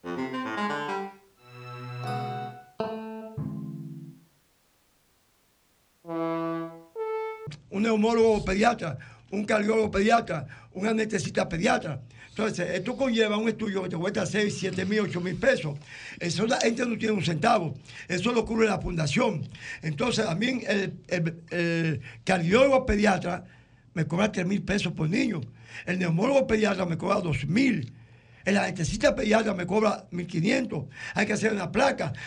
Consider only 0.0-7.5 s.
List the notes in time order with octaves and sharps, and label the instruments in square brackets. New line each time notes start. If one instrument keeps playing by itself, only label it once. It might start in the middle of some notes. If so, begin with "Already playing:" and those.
[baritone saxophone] F2
C3
C4
A2
G#3
D3
G3
[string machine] B2 E6
[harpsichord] C#2 D#6 [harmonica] F#5
[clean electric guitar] A3
[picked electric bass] D3 E3 G#3 C4
[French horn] E3
A4